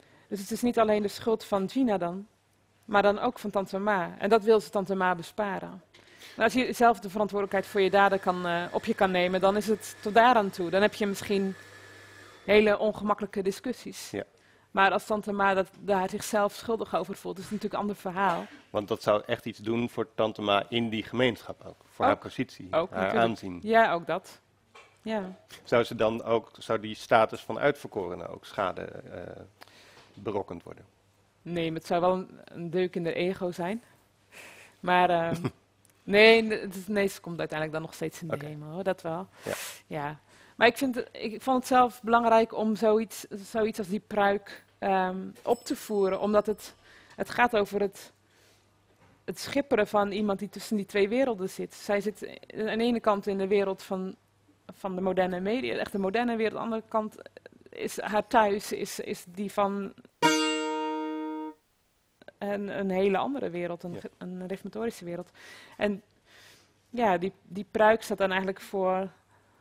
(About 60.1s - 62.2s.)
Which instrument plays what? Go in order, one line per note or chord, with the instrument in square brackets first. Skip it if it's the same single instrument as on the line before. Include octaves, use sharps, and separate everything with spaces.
[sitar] D#4 A#4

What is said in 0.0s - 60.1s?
Dus het is niet alleen de schuld van Gina dan, maar dan ook van Tante Ma. En dat wil ze Tante Ma besparen. Maar als je zelf de verantwoordelijkheid voor je daden kan, eh, op je kan nemen, dan is het tot daaraan toe. Dan heb je misschien hele ongemakkelijke discussies. Ja. Maar als Tante Ma dat, daar zichzelf schuldig over voelt, is het natuurlijk een ander verhaal. Want dat zou echt iets doen voor Tante Ma in die gemeenschap ook. Voor Ook. haar positie, Ook, haar natuurlijk. aanzien. Ja, ook dat. Ja. Zou ze dan ook, zou die status van uitverkorene ook schade eh, berokkend worden? Nee, maar het zou wel een, een deuk in de ego zijn. Maar eh, nee, het nee, ze komt uiteindelijk dan nog steeds in de Oké. hemel, hoor, dat wel. Ja. Ja. Maar ik, vind ik vond het zelf belangrijk om zoiets, zoiets als die pruik ehm, op te voeren. Omdat het, het gaat over het, het schipperen van iemand die tussen die twee werelden zit. Zij zit aan de ene kant in de wereld van, van de moderne media, echt de moderne wereld. Aan de andere kant is haar thuis is, is die van